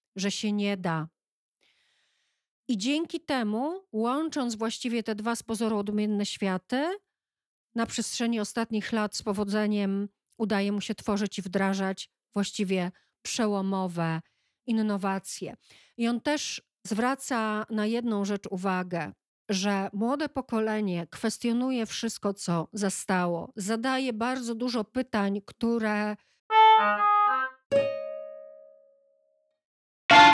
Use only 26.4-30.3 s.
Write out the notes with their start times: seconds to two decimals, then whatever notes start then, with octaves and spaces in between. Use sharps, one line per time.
26.51 A4
26.79 G#3
26.96 G#4
27.29 C4
27.72 C#5 D#5
30.11 D4 F4 F#4 F5 A5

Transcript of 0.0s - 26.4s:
że się nie da. I dzięki temu, łącząc właściwie te dwa z pozoru odmienne światy, na przestrzeni ostatnich lat z powodzeniem udaje mu się tworzyć i wdrażać właściwie przełomowe innowacje. I on też zwraca na jedną rzecz uwagę, że młode pokolenie kwestionuje wszystko, co zastało, zadaje bardzo dużo pytań, które,